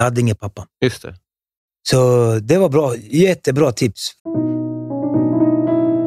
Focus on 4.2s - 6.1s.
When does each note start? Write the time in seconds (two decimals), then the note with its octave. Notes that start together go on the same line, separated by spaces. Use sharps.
4.25 E4
4.34 B2 D#4
4.90 C#4
5.02 D4
5.14 B2 D#4
5.32 E4
5.40 D#4
5.67 E4